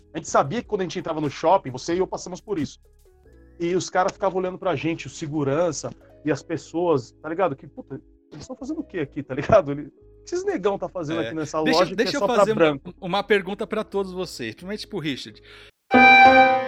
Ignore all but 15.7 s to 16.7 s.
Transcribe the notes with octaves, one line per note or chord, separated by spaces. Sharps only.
B3 G5
C4